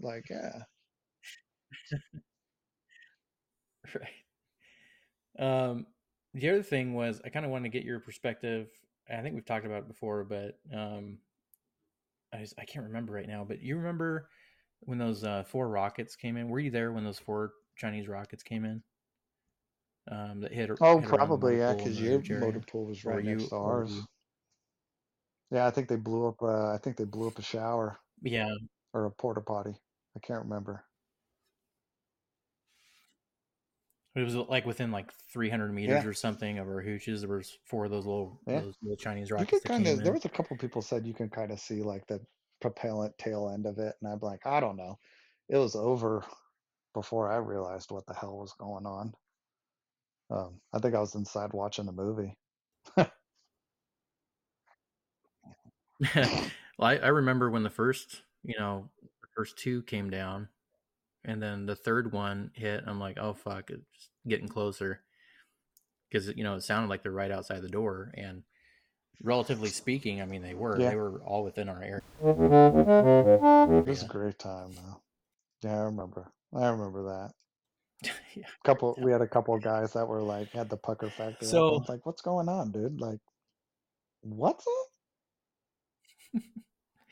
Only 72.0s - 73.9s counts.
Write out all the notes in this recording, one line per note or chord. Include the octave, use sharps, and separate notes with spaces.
D#3
E2
D3
D#2
G#3
C3
G#2
D4
E2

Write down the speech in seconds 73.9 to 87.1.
it was a great time though. Yeah, I remember. I remember that. yeah. Couple, we had a couple of guys that were like had the pucker factor So, was like, "What's going on, dude? Like, what's up?"